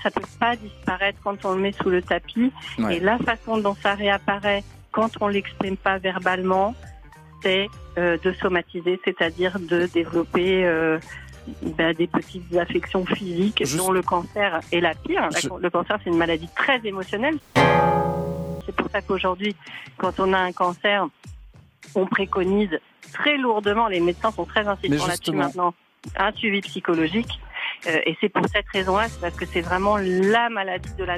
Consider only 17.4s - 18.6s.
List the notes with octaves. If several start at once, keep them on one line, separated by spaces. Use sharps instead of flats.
E2 C#3 F3 F4 G#4 G5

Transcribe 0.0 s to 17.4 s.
Ça peut pas disparaître quand on le met sous le tapis. Ouais. Et la façon dont ça réapparaît quand on l'exprime pas verbalement, c'est euh, de somatiser, c'est-à-dire de développer euh, ben, des petites affections physiques Juste- dont le cancer est la pire. Je- Le cancer, c'est une maladie très émotionnelle.